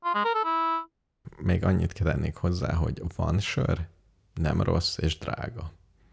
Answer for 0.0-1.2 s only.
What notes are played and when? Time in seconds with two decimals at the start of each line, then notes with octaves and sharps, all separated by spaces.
0.04 F4
0.14 G#3
0.24 A#4
0.34 A4
0.44 E4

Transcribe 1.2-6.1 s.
még annyit tennék hozzá, hogy van sör, nem rossz és drága.